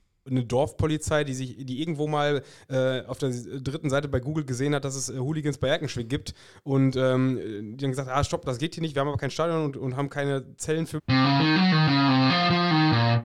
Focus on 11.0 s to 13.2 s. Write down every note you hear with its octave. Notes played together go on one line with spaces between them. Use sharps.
C3
C#3
D#3
F#3
D#3
C#3
C3
F3
F3
D#3
A#2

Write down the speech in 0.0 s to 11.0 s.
eine Dorfpolizei, die sich, die irgendwo mal äh, auf der dritten Seite bei Google gesehen hat, dass es äh, Hooligans bei Erkenschwick gibt und ähm, die haben gesagt, ah stopp, das geht hier nicht, wir haben aber kein Stadion und, und haben keine Zellen für